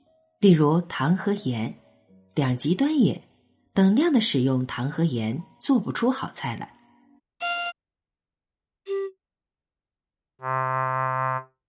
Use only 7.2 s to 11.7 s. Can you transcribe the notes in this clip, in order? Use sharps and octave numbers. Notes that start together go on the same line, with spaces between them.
F5
G4
C3